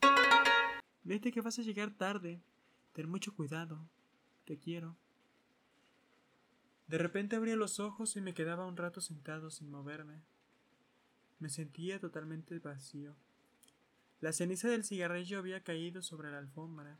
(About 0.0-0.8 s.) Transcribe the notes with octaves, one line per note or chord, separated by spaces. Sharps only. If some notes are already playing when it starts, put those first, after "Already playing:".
C#4 C#5
B4
C#4
A#4
C#4 A#4